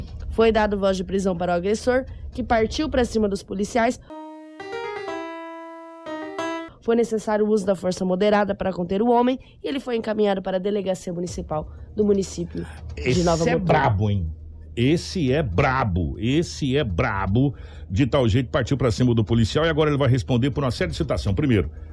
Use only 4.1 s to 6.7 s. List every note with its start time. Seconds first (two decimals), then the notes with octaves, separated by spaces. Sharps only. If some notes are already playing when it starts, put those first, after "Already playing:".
Already playing: D#4
4.60 G4
4.72 A#4
4.84 G#4
4.96 G4
5.08 E4
6.06 D#4
6.22 G4
6.38 E4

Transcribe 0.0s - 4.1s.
Foi dado voz de prisão para o agressor, que partiu para cima dos policiais.